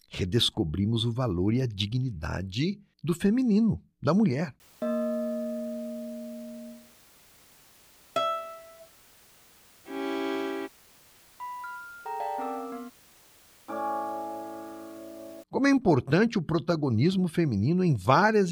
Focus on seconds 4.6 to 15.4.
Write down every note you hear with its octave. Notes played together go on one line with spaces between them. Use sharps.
A#3 D#5
E5
C#4 E4 G4
B5
F6
G#4 A4 G5 A#5
D5 F5 G5 A5
C4 C#4 A#4 D6 E6
B3 F5
A2 C#4 D5 D6